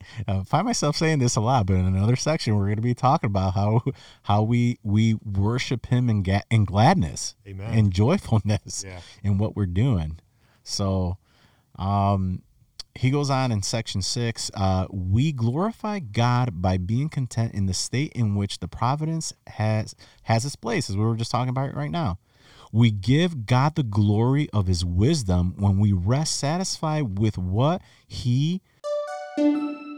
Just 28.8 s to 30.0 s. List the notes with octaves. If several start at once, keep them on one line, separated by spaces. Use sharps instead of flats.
D5
F#5
D4
E6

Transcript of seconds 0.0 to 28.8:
I find myself saying this a lot but in another section we're going to be talking about how how we we worship him in, ga- in gladness Amen. and joyfulness Yeah. in what we're doing so um he goes on in section six uh, we glorify god by being content in the state in which the providence has has its place as we were just talking about right now we give god the glory of his wisdom when we rest satisfied with what he